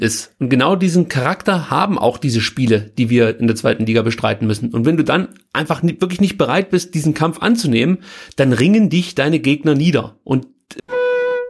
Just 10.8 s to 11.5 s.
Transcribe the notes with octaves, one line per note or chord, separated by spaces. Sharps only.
B4